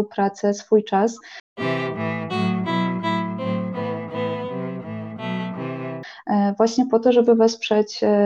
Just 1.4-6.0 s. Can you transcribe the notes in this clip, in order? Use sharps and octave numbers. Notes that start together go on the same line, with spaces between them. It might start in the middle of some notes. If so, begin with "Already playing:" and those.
C3 E3 G4
A2 E3
A2 F#3 F#4
B2 F#3 E4
A2 F#3 E4
A2 F#3 C4
A2 E3 B3
A2 E3 B3
C3 F#3
A2 E3
B2 F#3 A3
C3 E3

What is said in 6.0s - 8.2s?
e, właśnie po to, żeby wesprzeć